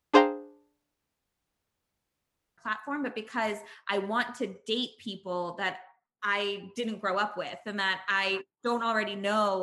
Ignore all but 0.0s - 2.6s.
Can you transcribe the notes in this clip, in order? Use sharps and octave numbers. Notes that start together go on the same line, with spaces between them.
D4 G#4 C5 F5 G5 A#5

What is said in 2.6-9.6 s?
platform, but because I want to date people that I didn't grow up with and that I don't already know